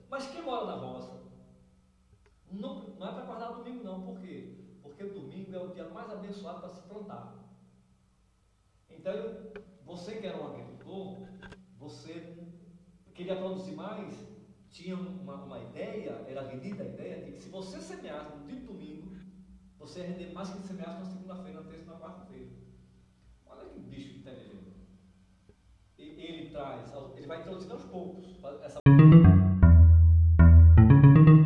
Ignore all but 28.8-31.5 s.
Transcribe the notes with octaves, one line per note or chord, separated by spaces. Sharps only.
C#3
D#3
E3
F#2
E2
E2
A2
C#3
C#3
D#3
D#3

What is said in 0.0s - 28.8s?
Mas quem mora na roça, não, não é para guardar domingo, não. Por quê? Porque o domingo é o dia mais abençoado para se plantar. Então, você que era um agricultor, você queria produzir mais, tinha uma, uma ideia, era vendida a ideia de que se você semeasse no dia de domingo, você ia render mais que se semeasse na segunda-feira, na terça na quarta-feira. Olha que bicho inteligente. E ele traz, ele vai introduzindo aos poucos. Essa